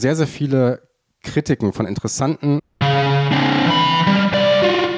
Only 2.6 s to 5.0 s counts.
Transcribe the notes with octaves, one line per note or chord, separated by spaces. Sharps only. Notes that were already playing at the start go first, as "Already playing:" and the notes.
C#3
C4 D4
E3 B5
G3
C2 D5
F4 F#4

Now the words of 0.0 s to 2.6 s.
sehr, sehr viele Kritiken von interessanten